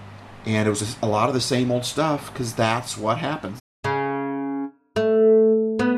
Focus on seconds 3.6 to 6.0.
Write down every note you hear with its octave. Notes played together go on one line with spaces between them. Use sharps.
C#3
A3
B3